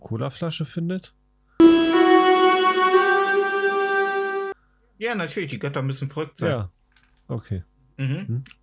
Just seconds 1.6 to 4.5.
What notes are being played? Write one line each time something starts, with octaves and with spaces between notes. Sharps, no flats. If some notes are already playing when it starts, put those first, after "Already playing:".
Already playing: E4
F#4
G4
G4